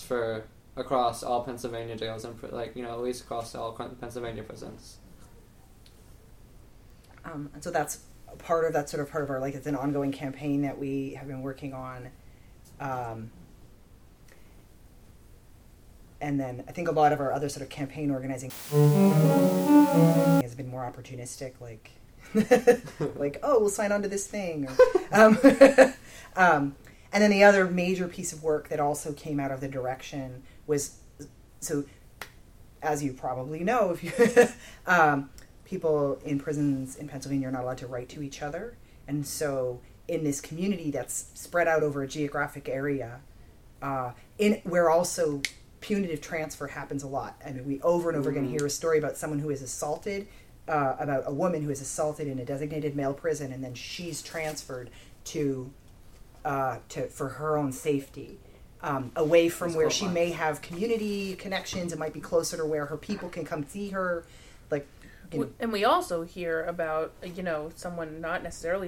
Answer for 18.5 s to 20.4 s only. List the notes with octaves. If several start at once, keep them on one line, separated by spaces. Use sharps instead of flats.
D3
G3
D#3
C#4
F#3
D4
C#4
E3
C#4